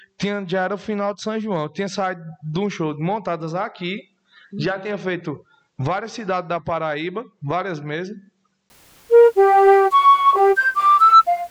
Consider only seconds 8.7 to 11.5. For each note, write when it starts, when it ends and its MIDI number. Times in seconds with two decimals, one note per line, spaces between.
9.12 9.27 70
9.36 9.86 67
9.92 10.34 85
10.35 10.51 67
10.56 10.68 91
10.75 10.95 86
11.00 11.19 88
11.27 11.41 77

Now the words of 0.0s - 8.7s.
tinha, já era o final de São João. Eu tinha saído de um show de montadas aqui, já tinha feito várias cidades da Paraíba, várias mesas.